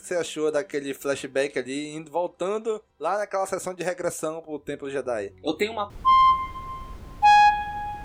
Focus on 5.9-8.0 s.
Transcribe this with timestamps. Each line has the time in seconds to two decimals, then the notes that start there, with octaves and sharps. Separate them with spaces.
6.05 C6
7.23 G#5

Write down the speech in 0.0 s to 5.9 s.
que, você achou daquele flashback ali, indo, voltando lá naquela sessão de regressão pro Templo Jedi? Eu tenho uma